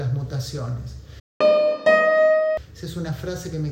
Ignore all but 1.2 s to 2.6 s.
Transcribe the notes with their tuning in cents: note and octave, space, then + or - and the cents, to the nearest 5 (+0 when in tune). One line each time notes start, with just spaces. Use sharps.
D#5 -40
D#5 +10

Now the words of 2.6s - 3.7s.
Esa es una frase que me